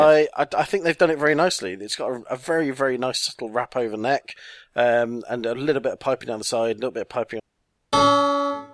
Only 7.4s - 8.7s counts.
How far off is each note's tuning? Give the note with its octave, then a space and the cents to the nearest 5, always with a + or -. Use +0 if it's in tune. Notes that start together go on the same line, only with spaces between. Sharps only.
C#4 +35 A4 -25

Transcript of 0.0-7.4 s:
I, I, I think they've done it very nicely. It's got a, a very very nice subtle wrap over neck, um, and a little bit of piping down the side, a little bit of piping